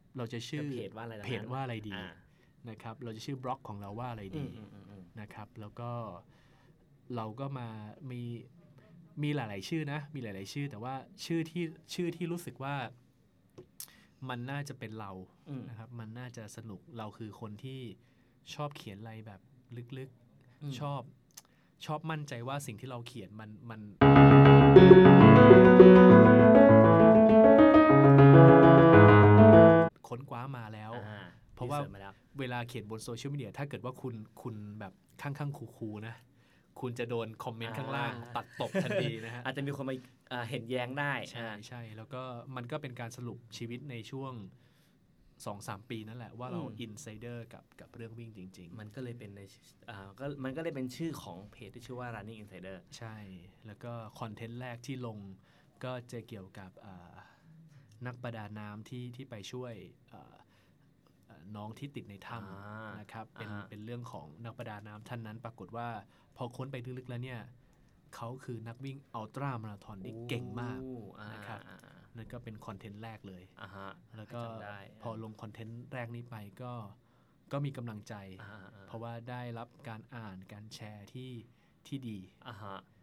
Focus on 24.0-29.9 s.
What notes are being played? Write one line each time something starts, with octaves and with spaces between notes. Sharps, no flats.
C#2
C#2
C#2
C#2
C#2
F#3
F#3
C#2
A2
B3
F#3
B3
F#3
B3
A2
B3
A3
C#4
A2
E3
A3
A3
A3
C#4
D#4
D#4
C#3
C#3
C#3
E3
C#3
E3
E3
G#2
G#2
G#2
A3
E3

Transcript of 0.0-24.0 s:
เราจะชื่อเพจว่าอะไรนะเพจว่าอะไรดีอ่านะครับ เราจะชื่อบล็อกของเราว่าอะไรอืดีมอืมอืมอืมนะครับ แล้วก็เราก็มามีมีหลาย ๆ ชื่อนะ มีหลาย ๆ ชื่อ แต่ว่าชื่อที่ชื่อที่รู้สึกว่ามันน่าจะเป็นเราอืมนะครับ มันน่าจะสนุกเราคือคนที่ชอบเขียนอะไรแบบลึกอืมๆชอบชอบมั่นใจว่าสิ่งที่เราเขียนมันมัน